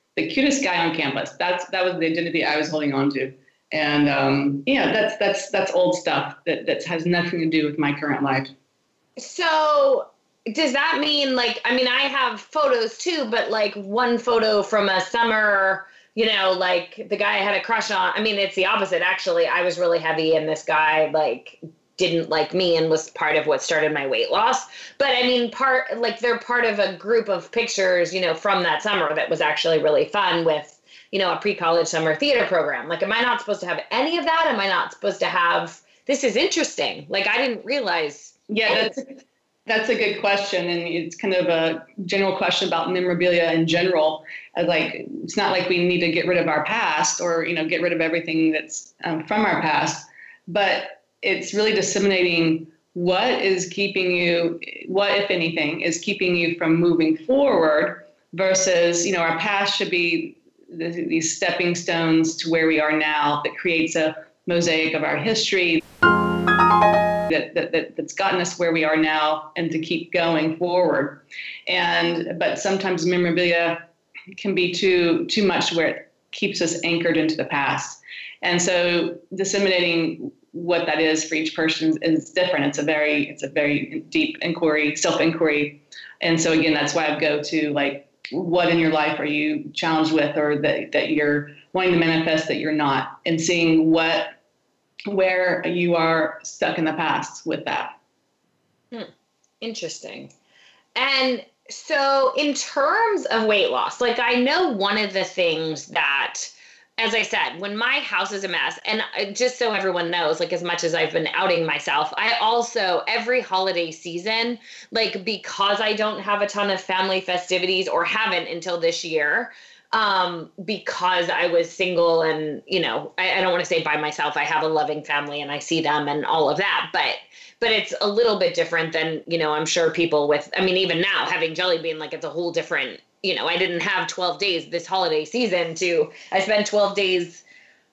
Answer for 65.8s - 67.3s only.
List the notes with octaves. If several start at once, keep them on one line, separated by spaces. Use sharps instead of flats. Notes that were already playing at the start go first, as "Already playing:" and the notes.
F2 F3 G#3 C6 F6
D#6 G#6
A#5 D#6
G#5 C6
D#5 G#5
D#5 G#5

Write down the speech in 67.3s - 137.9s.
that, that, that, that's gotten us where we are now and to keep going forward. And but sometimes memorabilia can be too too much where it keeps us anchored into the past. And so disseminating what that is for each person is different. It's a very it's a very deep inquiry, self inquiry. And so again, that's why I go to like what in your life are you challenged with or that, that you're wanting to manifest that you're not and seeing what where you are stuck in the past with that. Hmm. Interesting. And so, in terms of weight loss, like I know one of the things that, as I said, when my house is a mess, and just so everyone knows, like as much as I've been outing myself, I also, every holiday season, like because I don't have a ton of family festivities or haven't until this year, um, because I was single and, you know, I, I don't want to say by myself, I have a loving family and I see them and all of that, but but it's a little bit different than, you know, I'm sure people with I mean, even now having jelly bean, like it's a whole different, you know, I didn't have 12 days this holiday season to I spent 12 days